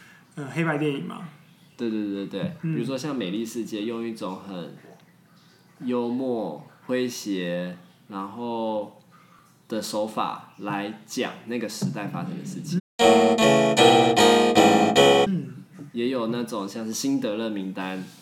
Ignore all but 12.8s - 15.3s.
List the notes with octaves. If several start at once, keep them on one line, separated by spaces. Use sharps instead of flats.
A2 F#3 A#3
C#3 E3 A3
C2 A#2 G3 B3 D4
G#2 F3 A#3 D#4 G#4
A1 G#2 E3 G3
C#2 C#3 F#3 B3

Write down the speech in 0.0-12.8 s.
呃黑白电影嘛。对对对对，比如说像《美丽世界》，用一种很幽默、诙谐，然后的手法来讲那个时代发生的事情。